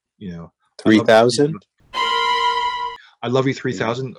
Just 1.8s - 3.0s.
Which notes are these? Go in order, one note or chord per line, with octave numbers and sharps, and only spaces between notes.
A#4 B5 C6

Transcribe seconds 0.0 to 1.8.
You know, Three thousand?